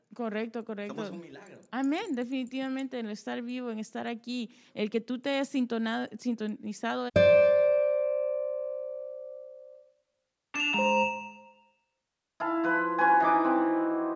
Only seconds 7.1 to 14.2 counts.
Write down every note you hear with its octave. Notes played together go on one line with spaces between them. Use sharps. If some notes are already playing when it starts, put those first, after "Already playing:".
C5 D5
D4 E7 F7
G#3 C5 A#5
E4 F5 A5
F3 B4
C#4 F#4 B4 G#5
E3 D#4 D6
C4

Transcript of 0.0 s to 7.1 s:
Correcto, correcto. Somos un milagro. Amén, definitivamente en estar vivo, en estar aquí, el que tú te hayas sintonizado a